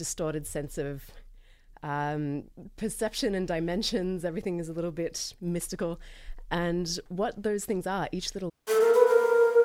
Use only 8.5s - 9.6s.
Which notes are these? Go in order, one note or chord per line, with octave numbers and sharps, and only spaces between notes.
A4
A#4
B4
A#4